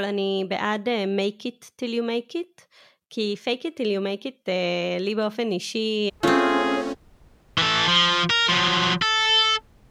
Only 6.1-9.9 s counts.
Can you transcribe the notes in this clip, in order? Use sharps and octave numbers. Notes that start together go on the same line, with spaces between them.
A3 C4 C#4 F4 G#4
E3 A4
F3
A#4
F3 F#3
A4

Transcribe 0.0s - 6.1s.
אני בעד uh, make it till you make it, כי fake it till you make it, uh, לי באופן אישי